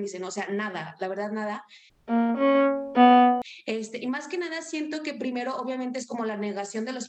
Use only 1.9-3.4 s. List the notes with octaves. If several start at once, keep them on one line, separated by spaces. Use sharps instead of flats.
A#3
C#4
B3